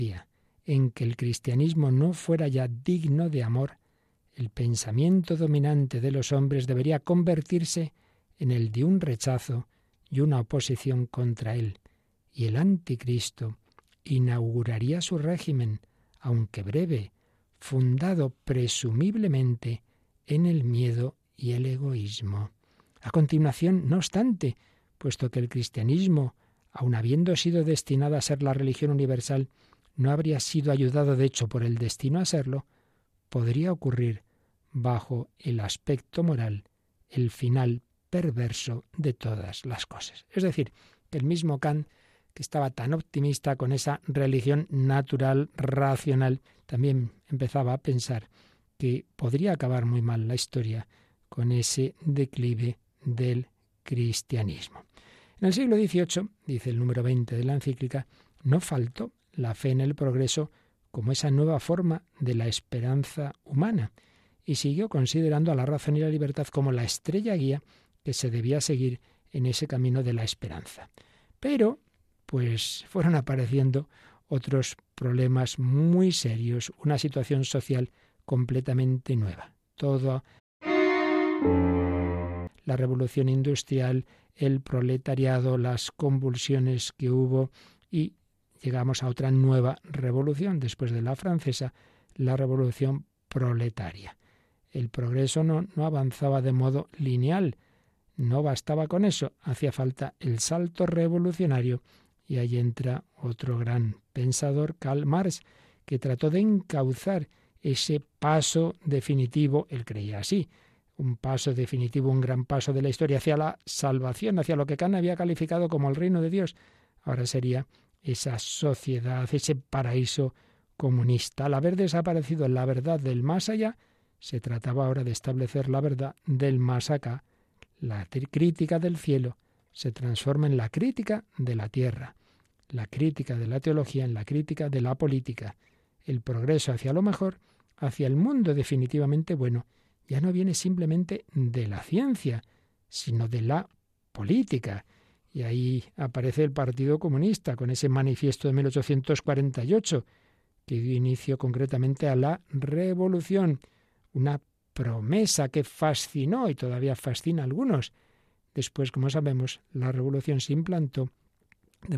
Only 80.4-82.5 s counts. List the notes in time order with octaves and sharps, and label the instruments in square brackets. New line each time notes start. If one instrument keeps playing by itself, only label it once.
[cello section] D#4 F4 F#4
[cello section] F2 [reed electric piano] C#4 A4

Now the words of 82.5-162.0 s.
la revolución industrial, el proletariado, las convulsiones que hubo y llegamos a otra nueva revolución después de la francesa, la revolución proletaria. El progreso no, no avanzaba de modo lineal, no bastaba con eso, hacía falta el salto revolucionario y ahí entra otro gran pensador, Karl Marx, que trató de encauzar ese paso definitivo, él creía así, un paso definitivo, un gran paso de la historia hacia la salvación, hacia lo que Kant había calificado como el reino de Dios. Ahora sería esa sociedad, ese paraíso comunista. Al haber desaparecido la verdad del más allá, se trataba ahora de establecer la verdad del más acá. La crítica del cielo se transforma en la crítica de la tierra, la crítica de la teología en la crítica de la política, el progreso hacia lo mejor, hacia el mundo definitivamente bueno, ya no viene simplemente de la ciencia, sino de la política. Y ahí aparece el Partido Comunista con ese manifiesto de 1848 que dio inicio concretamente a la revolución, una promesa que fascinó y todavía fascina a algunos. Después, como sabemos, la revolución se implantó de